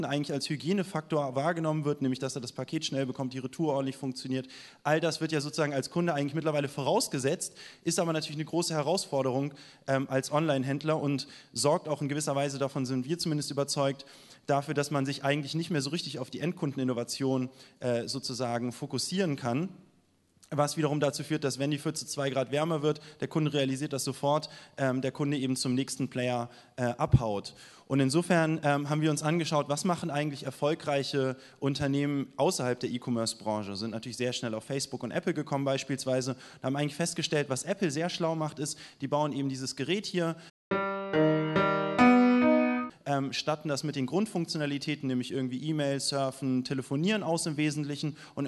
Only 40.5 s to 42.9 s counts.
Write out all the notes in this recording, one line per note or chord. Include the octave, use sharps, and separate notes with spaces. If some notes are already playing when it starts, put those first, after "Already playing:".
G3
D#3
G3
B3
D#4